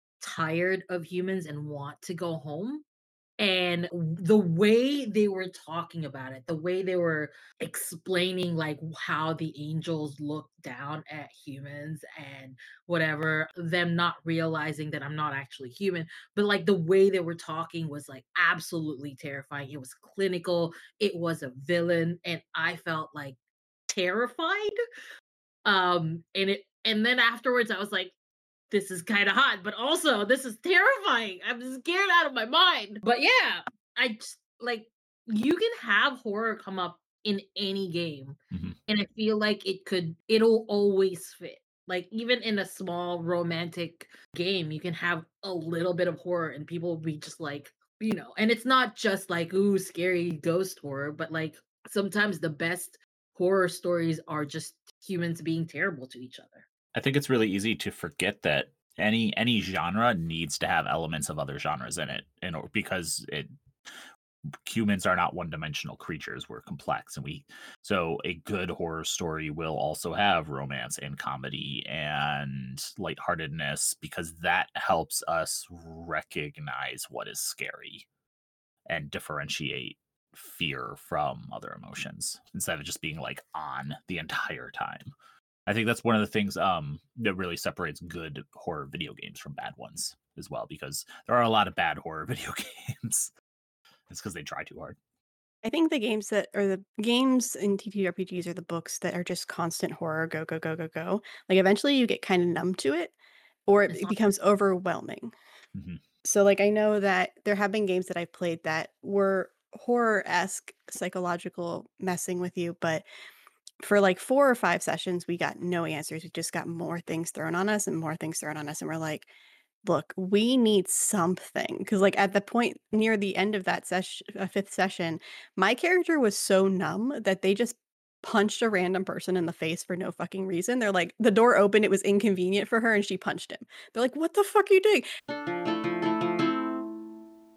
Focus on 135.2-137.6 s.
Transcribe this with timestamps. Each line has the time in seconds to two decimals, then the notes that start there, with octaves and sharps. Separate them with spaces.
135.28 D4 A4
135.47 F3
135.65 A3 E4 A4
135.84 F3
136.02 A3 E4 A4
136.21 F3
136.39 C4 E4 A4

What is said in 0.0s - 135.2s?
tired of humans and want to go home and the way they were talking about it the way they were explaining like how the angels look down at humans and whatever them not realizing that i'm not actually human but like the way they were talking was like absolutely terrifying. It was clinical. It was a villain and i felt like terrified. Um and it and then afterwards i was like this is kind of hot, but also this is terrifying. I'm scared out of my mind. But yeah, I just like you can have horror come up in any game. Mm-hmm. And I feel like it could it'll always fit. Like even in a small romantic game, you can have a little bit of horror and people will be just like, you know, and it's not just like ooh scary ghost horror, but like sometimes the best horror stories are just humans being terrible to each other. I think it's really easy to forget that any any genre needs to have elements of other genres in it, and because it humans are not one-dimensional creatures we're complex and we so a good horror story will also have romance and comedy and lightheartedness because that helps us recognize what is scary and differentiate fear from other emotions instead of just being like on the entire time I think that's one of the things um, that really separates good horror video games from bad ones as well, because there are a lot of bad horror video games. it's because they try too hard. I think the games that are the games in TTRPGs are the books that are just constant horror, go, go, go, go, go. Like eventually you get kind of numb to it or it, it becomes overwhelming. Mm-hmm. So, like, I know that there have been games that I've played that were horror esque psychological messing with you, but for like four or five sessions, we got no answers. We just got more things thrown on us and more things thrown on us. And we're like, look, we need something. Cause like at the point near the end of that session, uh, fifth session, my character was so numb that they just punched a random person in the face for no fucking reason. They're like, the door opened, it was inconvenient for her, and she punched him. They're like, what the fuck are you doing?